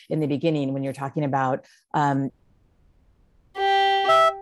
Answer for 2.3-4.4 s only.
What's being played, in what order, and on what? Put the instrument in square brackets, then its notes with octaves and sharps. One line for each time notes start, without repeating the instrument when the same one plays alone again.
[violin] G4
[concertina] E5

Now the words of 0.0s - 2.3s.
in the beginning when you're talking about um,